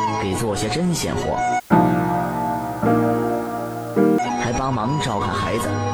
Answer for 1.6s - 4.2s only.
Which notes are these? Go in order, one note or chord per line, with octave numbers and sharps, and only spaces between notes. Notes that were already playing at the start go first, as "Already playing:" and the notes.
C2 A#2 F3 D#4
A#1 A#2 A#3 D#4
D#3 G3 A#3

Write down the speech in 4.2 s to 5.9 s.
还帮忙照看孩子。